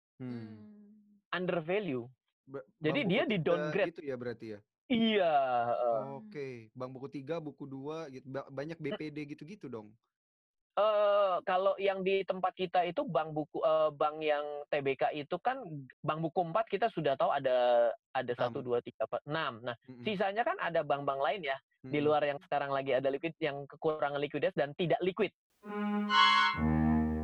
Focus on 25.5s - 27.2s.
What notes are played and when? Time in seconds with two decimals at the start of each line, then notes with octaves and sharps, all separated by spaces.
25.68 G#3
26.11 A#5 C6 C#6 E6 F#6 G#6
26.58 D#2